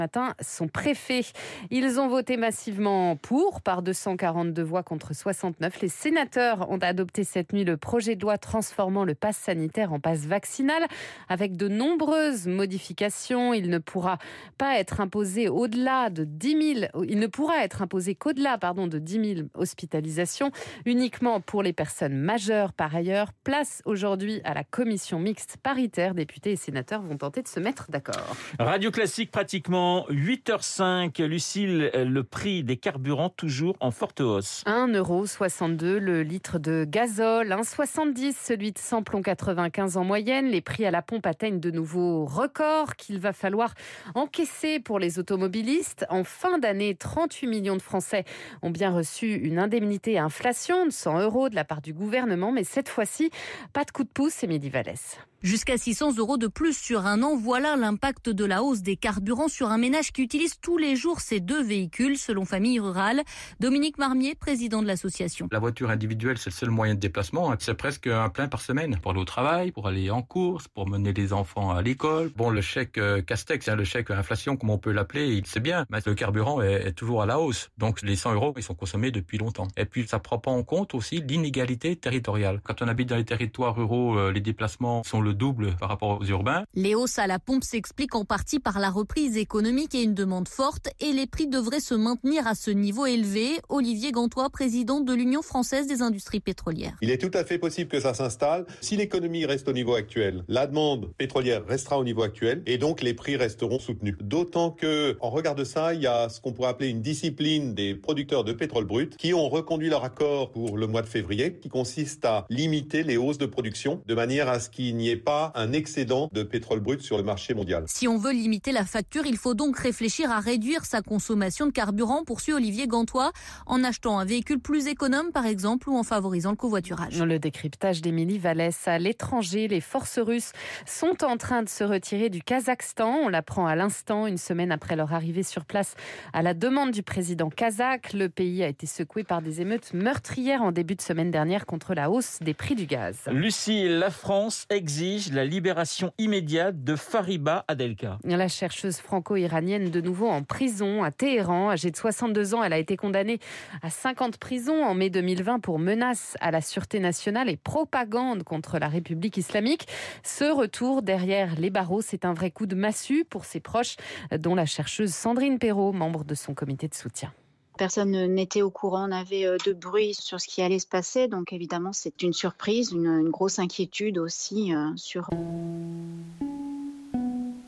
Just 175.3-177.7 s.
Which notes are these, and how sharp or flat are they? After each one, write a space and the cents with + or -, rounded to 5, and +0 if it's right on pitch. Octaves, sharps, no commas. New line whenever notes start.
E3 +35
C#4 +35
B3 +0